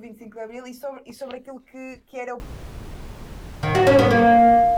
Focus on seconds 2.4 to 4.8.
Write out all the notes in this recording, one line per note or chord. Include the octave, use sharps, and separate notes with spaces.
D#3
F#4
C#4
B3
A#3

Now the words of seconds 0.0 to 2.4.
o 25 de Abril e sobre, e sobre aquilo que, que era o